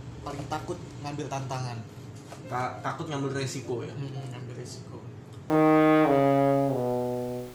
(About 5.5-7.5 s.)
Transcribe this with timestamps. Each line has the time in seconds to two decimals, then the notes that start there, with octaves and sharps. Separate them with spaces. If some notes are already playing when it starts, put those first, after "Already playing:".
Already playing: D#3
6.07 C#3
6.72 B2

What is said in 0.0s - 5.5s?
paling takut ngambil tantangan. Ta- takut ngambil resiko ya? Mm-mm, ngambil resiko.